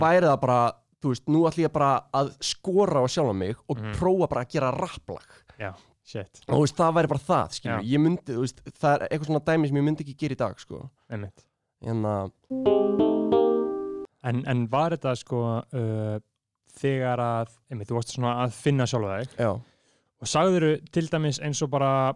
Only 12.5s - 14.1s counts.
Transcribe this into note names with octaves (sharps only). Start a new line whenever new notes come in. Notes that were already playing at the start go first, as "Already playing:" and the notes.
Already playing: C4
G#3 G4
A3 D#4
A#3 G4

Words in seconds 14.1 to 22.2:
En, en var þetta sko uh, þegar að, einmitt, þú varst svona að finna sjálfa þig já, og sagðiru til dæmis eins og bara